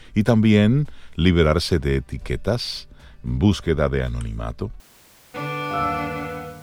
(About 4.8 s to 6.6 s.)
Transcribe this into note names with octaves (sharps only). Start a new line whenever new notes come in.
D3 B3 D4
G1 D#2 F5 E6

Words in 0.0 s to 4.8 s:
Y también liberarse de etiquetas, búsqueda de anonimato.